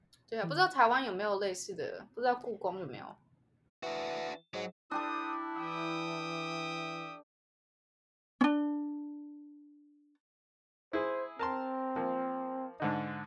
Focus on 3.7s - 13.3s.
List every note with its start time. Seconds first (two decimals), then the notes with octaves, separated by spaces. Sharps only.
3.83 E3 D4 F#4
4.54 G#2 F#3
4.91 D4 E4 G4 A4 C5 D#6
5.57 E3 E5 G5 D#6
8.41 C#4 D4
10.93 E4 G#4 C5
11.39 C4 A#4 A5 C6
11.96 F3 A#3
12.80 G#2 D3 D#4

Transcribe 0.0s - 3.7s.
对啊，不知嗯道台湾有没有类似的，不知道故宫有没有。